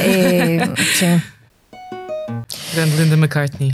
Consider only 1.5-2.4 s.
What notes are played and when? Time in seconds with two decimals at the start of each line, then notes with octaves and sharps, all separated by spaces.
1.73 F#5
1.92 F#4
2.09 D#5
2.28 A#2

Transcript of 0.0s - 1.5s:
é sim.